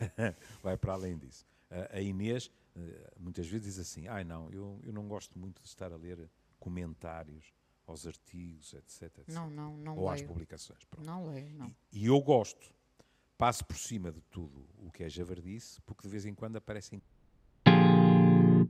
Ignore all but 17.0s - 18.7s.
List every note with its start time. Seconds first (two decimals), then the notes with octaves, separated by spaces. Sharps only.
17.66 A#2 D3 F3 F4 G4 G#4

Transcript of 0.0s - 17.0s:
Vai para além disso. a Inês muitas vezes diz assim: ai ah, não, eu, eu não gosto muito de estar a ler comentários aos artigos, etc. etc. Não, não, não Ou leio. às publicações. Pronto. Não leio, não. E, e, eu gosto. Passo por cima de tudo o que é javardice, porque de vez em quando aparecem